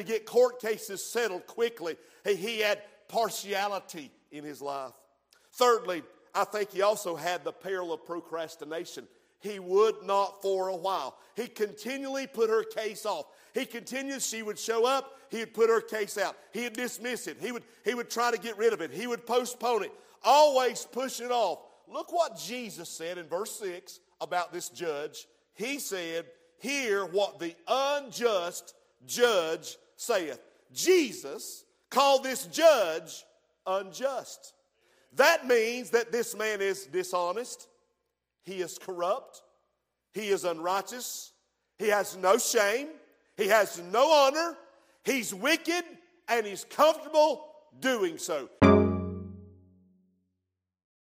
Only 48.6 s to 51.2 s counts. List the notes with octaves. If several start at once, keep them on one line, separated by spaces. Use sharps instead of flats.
F#2 G#3 D6